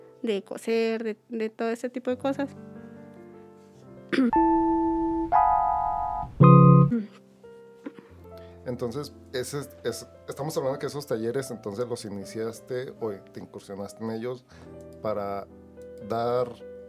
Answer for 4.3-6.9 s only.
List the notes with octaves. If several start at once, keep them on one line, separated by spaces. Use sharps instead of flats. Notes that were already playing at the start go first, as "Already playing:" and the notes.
E4 A5
F5 F#5 G#5 A5 B5 D#6
C#3 F3 B4 C6 D#6